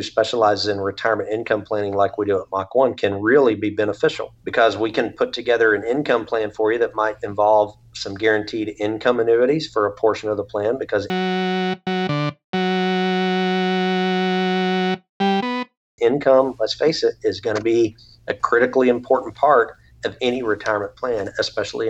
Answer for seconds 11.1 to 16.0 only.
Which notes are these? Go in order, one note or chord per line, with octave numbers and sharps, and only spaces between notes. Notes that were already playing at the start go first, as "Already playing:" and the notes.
Already playing: F#3
F#3
D3
F#3
G3
B3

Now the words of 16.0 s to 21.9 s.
income, let's face it, is going to be a critically important part of any retirement plan, especially